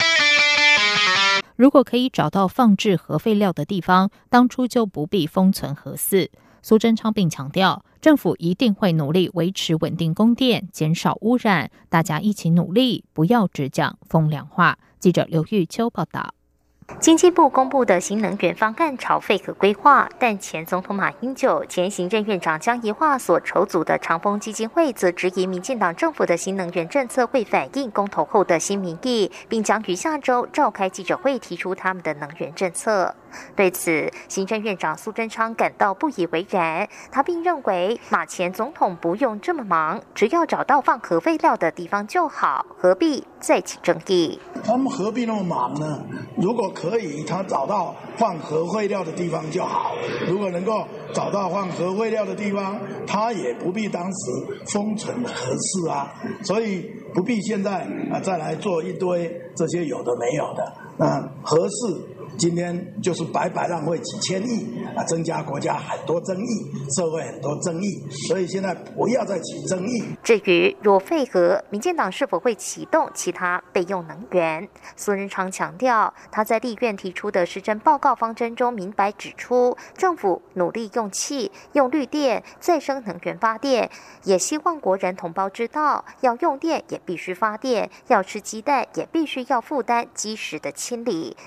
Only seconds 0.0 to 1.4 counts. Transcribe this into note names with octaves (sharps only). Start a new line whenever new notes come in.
E4
D#4
D4
D4
D4
G#3
G#3
F#3
G3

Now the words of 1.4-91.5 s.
如果可以找到放置核废料的地方，当初就不必封存核四。苏贞昌并强调，政府一定会努力维持稳定供电，减少污染，大家一起努力，不要只讲风凉话。记者刘玉秋报道。经济部公布的新能源方案朝废可规划，但前总统马英九、前行政院长江宜桦所筹组的长风基金会则质疑民进党政府的新能源政策会反映公投后的新民意，并将于下周召开记者会提出他们的能源政策。对此，行政院长苏贞昌感到不以为然。他并认为，马前总统不用这么忙，只要找到放核废料的地方就好，何必再起争议？他们何必那么忙呢？如果可以，他找到放核废料的地方就好。如果能够找到放核废料的地方，他也不必当时封存核试啊。所以不必现在啊再来做一堆这些有的没有的。那核试。今天就是白白浪费几千亿啊，增加国家很多争议，社会很多争议，所以现在不要再起争议。至于若废核，民进党是否会启动其他备用能源？苏仁昌强调，他在立院提出的施政报告方针中明白指出，政府努力用气、用绿电、再生能源发电，也希望国人同胞知道，要用电也必须发电，要吃鸡蛋也必须要负担及时的清理。